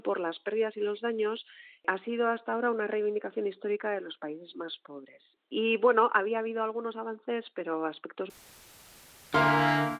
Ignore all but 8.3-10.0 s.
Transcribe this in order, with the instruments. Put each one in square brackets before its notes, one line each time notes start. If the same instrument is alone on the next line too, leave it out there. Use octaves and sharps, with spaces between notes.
[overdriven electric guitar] D3 [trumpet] A#3 [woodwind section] E4 E5 G#5 [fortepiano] A#4 F5 C6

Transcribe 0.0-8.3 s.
por las pérdidas y los daños ha sido hasta ahora una reivindicación histórica de los países más pobres. Y bueno, había habido algunos avances, pero aspectos